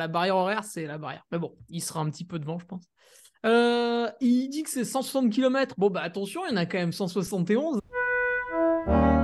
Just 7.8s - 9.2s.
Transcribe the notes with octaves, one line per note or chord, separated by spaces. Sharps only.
B4
E4
D#2 G3 C#4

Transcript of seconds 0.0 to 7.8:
La barrière horaire, c'est la barrière. Mais bon, il sera un petit peu devant, je pense. Euh, il dit que c'est 160 km. Bon, bah attention, il y en a quand même 171.